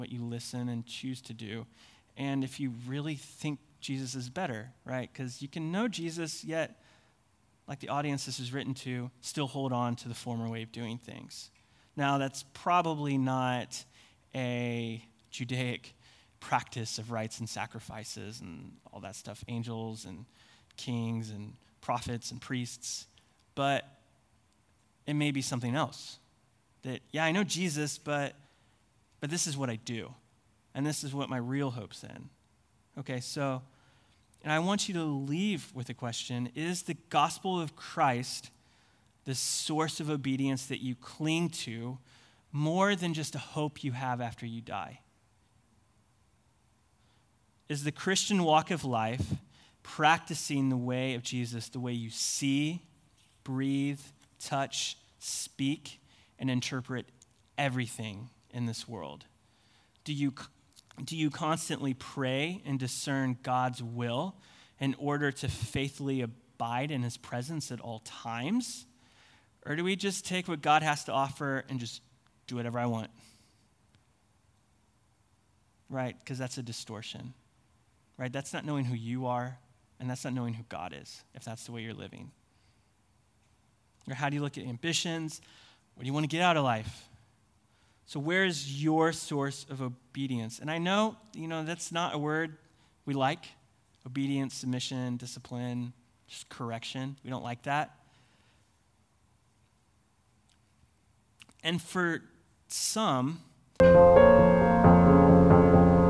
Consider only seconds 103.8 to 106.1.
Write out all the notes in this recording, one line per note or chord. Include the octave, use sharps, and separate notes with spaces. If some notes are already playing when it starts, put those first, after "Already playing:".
Already playing: F2 C5
F3
A#3 C#5
F3
A#3
F2
C#3
F2
F2
F2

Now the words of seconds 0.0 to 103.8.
What you listen and choose to do, and if you really think Jesus is better, right? Because you can know Jesus, yet, like the audience this is written to, still hold on to the former way of doing things. Now, that's probably not a Judaic practice of rites and sacrifices and all that stuff, angels and kings and prophets and priests, but it may be something else. That, yeah, I know Jesus, but, but this is what I do. And this is what my real hope's in. Okay, so, and I want you to leave with a question Is the gospel of Christ the source of obedience that you cling to more than just a hope you have after you die? Is the Christian walk of life practicing the way of Jesus, the way you see, breathe, touch, speak, and interpret everything in this world? Do you, do you constantly pray and discern God's will in order to faithfully abide in his presence at all times? Or do we just take what God has to offer and just do whatever I want? Right? Because that's a distortion. Right? That's not knowing who you are, and that's not knowing who God is, if that's the way you're living. Or how do you look at ambitions? What do you want to get out of life? So, where is your source of obedience? And I know, you know, that's not a word we like obedience, submission, discipline, just correction. We don't like that. And for some,